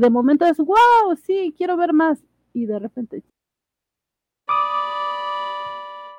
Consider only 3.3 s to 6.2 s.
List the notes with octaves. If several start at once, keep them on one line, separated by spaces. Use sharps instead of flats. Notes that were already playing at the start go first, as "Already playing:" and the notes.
D5 B5 D6 D#6